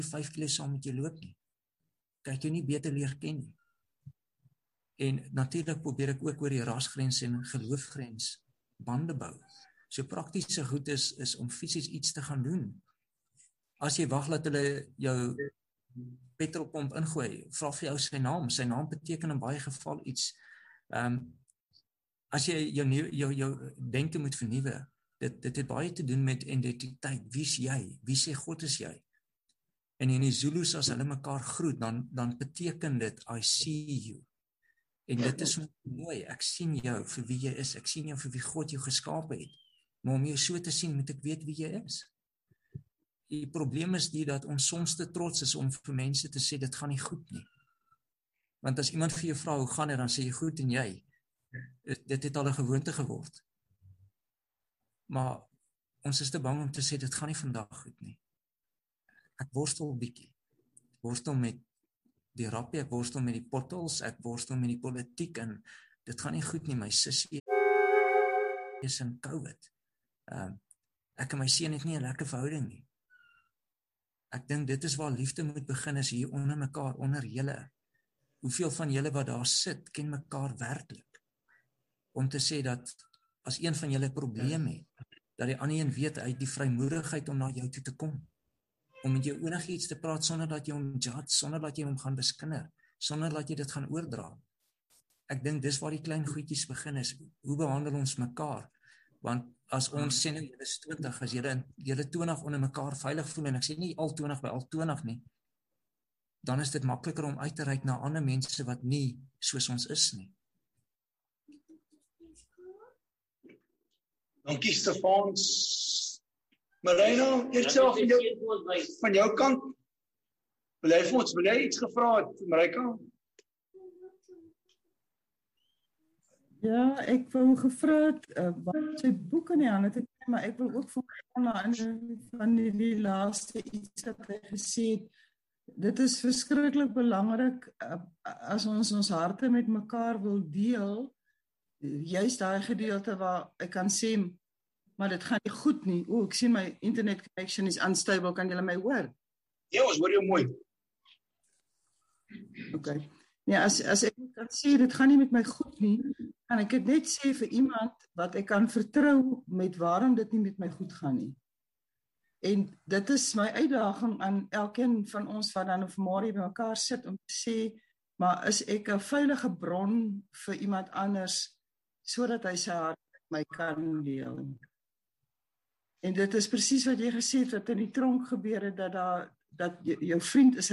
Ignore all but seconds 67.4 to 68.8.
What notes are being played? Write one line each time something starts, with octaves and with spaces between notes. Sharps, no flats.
G4 G#4 C5 F#5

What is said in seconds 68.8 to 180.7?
is in COVID. Ehm uh, ek en my seun het nie 'n lekker verhouding nie. Ek dink dit is waar liefde moet begin is hier onder mekaar, onder julle. Hoeveel van julle wat daar sit, ken mekaar werklik? Om te sê dat as een van julle 'n probleem het, dat die ander een weet uit die vrymoedigheid om na jou toe te kom. Om met jou enigiets te praat sonder dat jy hom judge, sonder dat jy hom gaan beskinder, sonder dat jy dit gaan oordra. Ek dink dis waar die klein goedjies begin is. Hoe behandel ons mekaar? Want as ons sê nou julle is 20, as julle julle 20 onder mekaar veilig voel en ek sê nie al 20 by al 20 nie, dan is dit makliker om uit te reik na ander mense wat nie soos ons is nie. Dankie Stefans. Marina, eerself van jou van jou kant. Wil jy vir ons wil jy iets gevra het, Marika? Ja, ek wou gevra het uh, wat sy boek in die hande kry, maar ek wil ook van na van die, die laaste iets wat hy gesê het. Dit is verskriklik belangrik uh, as ons ons harte met mekaar wil deel juist daai gedeelte waar ek kan sê maar dit gaan nie goed nie. O, ek sien my internet connection is unstable. Kan julle my hoor? Ja, ons hoor jou mooi. OK. Ja, as as ek kan sê dit gaan nie met my goed nie, kan ek dit net sê vir iemand wat ek kan vertrou met waarom dit nie met my goed gaan nie. En dit is my uitdaging aan elkeen van ons wat dan of môre by mekaar sit om te sê, maar is ek 'n veilige bron vir iemand anders sodat hy sy hart met my kan deel. En dit is presies wat jy gesê het wat in die tronk gebeur het dat daar dat jou vriend is